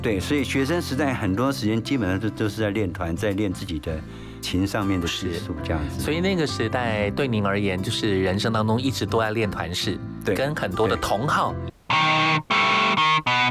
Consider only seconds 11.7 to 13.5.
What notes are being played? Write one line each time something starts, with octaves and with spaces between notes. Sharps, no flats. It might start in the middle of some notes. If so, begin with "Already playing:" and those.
B1 D#3
G3 A3
D#3
B2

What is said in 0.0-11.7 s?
对，所以学生时代很多时间基本上都都是在练团，在练自己的。琴上面的技术这样子，所以那个时代对您而言，就是人生当中一直都在练团式，对，跟很多的同好